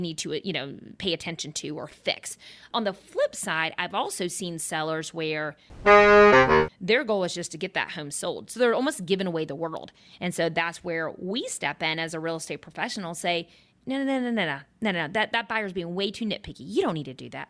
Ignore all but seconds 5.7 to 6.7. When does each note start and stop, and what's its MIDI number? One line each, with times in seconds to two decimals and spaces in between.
5.86 6.30 56
6.32 6.42 48
6.48 6.60 39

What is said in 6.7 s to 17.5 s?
their goal is just to get that home sold. So they're almost giving away the world. And so that's where we step in as a real estate professional, say, no, no, no, no, no, no, no, no. That that buyer's being way too nitpicky. You don't need to do that.